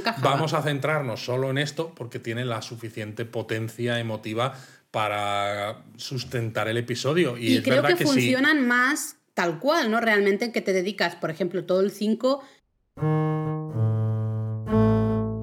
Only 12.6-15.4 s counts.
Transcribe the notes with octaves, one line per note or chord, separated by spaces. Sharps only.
D#3
A2
A1 A3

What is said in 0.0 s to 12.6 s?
vamos a centrarnos solo en esto porque tiene la suficiente potencia emotiva para sustentar el episodio. Y, creo que, funcionan más tal cual, ¿no? Realmente en que te dedicas, por ejemplo, todo el 5